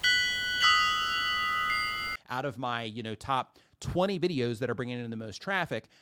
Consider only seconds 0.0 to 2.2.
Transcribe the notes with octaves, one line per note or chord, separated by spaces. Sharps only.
F#6 B6 F#7 G7
D#6 E6 F#6 B6 F7 F#7
C7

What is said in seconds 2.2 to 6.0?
out of my, you know, top 20 videos that are bringing in the most traffic,